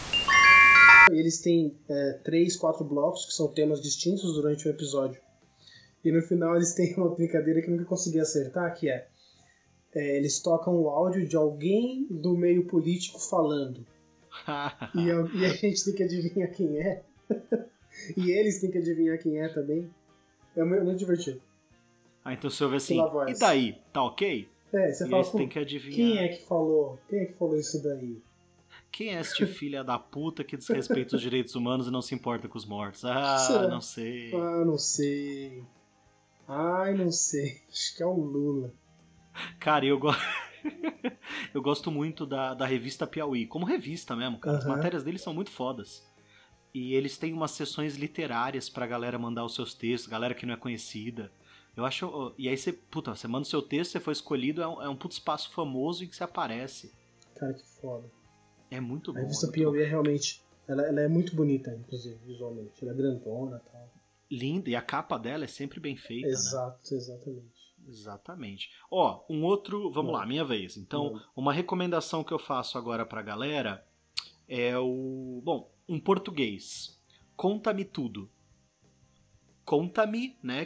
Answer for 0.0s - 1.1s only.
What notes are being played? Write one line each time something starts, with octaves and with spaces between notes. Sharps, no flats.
F7
C#6 A6 A#6 C7
G#6 D7
F6 G#6 B6 D7
A#5 E6 A6 B6 D7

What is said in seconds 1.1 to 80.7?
Eles têm é, três, quatro blocos que são temas distintos durante o episódio. E no final eles têm uma brincadeira que eu nunca consegui acertar, que é, é eles tocam o áudio de alguém do meio político falando. e, a, e a gente tem que adivinhar quem é. e eles têm que adivinhar quem é também. É muito divertido. Ah, então você ouve assim, e daí? Tá ok? É, você e fala, tem que adivinhar. Quem é que falou? Quem é que falou isso daí? Quem é este filho da puta que desrespeita os direitos humanos e não se importa com os mortos? Ah, Será? não sei. Ah, não sei. Ai, não sei. Acho que é o Lula. Cara, eu gosto. eu gosto muito da, da revista Piauí, como revista mesmo, cara. Uhum. As matérias deles são muito fodas. E eles têm umas sessões literárias pra galera mandar os seus textos, galera que não é conhecida. Eu acho. E aí você, puta, você manda o seu texto, você foi escolhido, é um, é um puto espaço famoso em que você aparece. Cara, que foda. É muito bom. A revista Piauí é realmente. Ela, ela é muito bonita, inclusive, visualmente. Ela é grandona e tal. Linda, e a capa dela é sempre bem feita. Né? Exato, né? exatamente. Exatamente. Ó, um outro. Vamos Não. lá, minha vez. Então, Não. uma recomendação que eu faço agora pra galera é o. Bom, um português. Conta-me tudo. Conta-me, né?